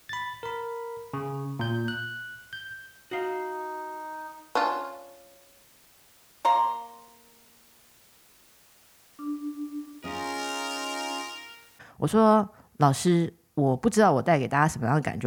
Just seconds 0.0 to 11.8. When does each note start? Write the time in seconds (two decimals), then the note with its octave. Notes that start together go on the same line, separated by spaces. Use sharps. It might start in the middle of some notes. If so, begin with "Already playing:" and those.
0.09 B5 A6
0.43 A#4 B5
1.13 C#3
1.59 A#2 G6
1.88 F#6
2.53 G6
3.11 D#4 F#4 F5
4.55 C#4 D4 F4
6.45 A#3 A#5 C6
9.19 D4
10.04 C#4 D#4 F4 G#4 A#4 D#5